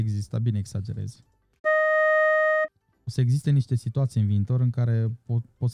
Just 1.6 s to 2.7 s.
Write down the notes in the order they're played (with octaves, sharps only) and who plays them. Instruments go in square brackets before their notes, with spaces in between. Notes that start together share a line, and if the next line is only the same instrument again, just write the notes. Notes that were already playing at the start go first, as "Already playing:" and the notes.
[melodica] D#5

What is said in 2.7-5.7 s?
o să existe niște situații în viitor în care po- poți